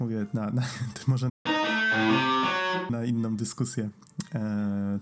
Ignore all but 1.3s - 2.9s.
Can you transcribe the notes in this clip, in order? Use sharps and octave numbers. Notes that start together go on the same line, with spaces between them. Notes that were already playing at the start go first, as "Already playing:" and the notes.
D#4
A3
A2
C3
F#3